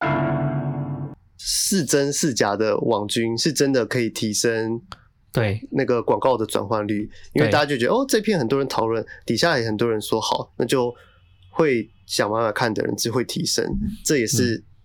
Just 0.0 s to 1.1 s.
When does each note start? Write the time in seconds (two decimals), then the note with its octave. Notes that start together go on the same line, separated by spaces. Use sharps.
0.01 G1 C#2 D3 E4 F5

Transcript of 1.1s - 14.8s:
是真是假的网军，是真的可以提升。对那个广告的转换率，因为大家就觉得哦，这篇很多人讨论，底下也很多人说好，那就会想办法看的人只会提升，这也是